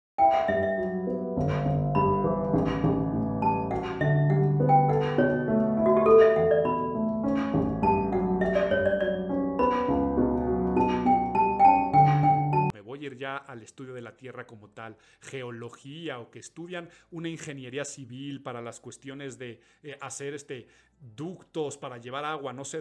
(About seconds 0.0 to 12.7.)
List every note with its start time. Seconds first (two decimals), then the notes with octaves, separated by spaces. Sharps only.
0.18 E4 G5
0.34 F#5
0.48 G2 E5
0.63 E5
0.78 F#3
1.07 B3
1.37 G1
1.65 G1
1.95 G2 B5
2.24 E3
2.54 A1
2.84 A1
3.12 A2
3.42 G3 A5
3.71 F#4 F#5
4.01 D3 E5
4.30 G3 F#5
4.60 B3
4.69 G5
4.88 A4 F#5
5.18 B2 C#5
5.48 A3
5.77 E4
5.86 F#4
5.97 G4
6.06 E4 A4
6.21 E5
6.36 E2 F#5
6.51 D5
6.65 B2 B5
6.94 A3
7.23 C#4
7.54 A1
7.82 G2 A5
8.12 F#3 F#5
8.41 G4 E5
8.55 D5
8.71 G2 C#5
8.86 D5
9.01 F#3 D5
9.29 C#4
9.59 B3 B5
9.88 C#2
10.17 B2
10.47 F#3
10.76 B2 A5
11.05 B2 G5
11.35 G3 A5
11.60 G5
11.65 C#4 A5
11.93 D3 G5
12.23 D3 G5
12.52 F#3 A5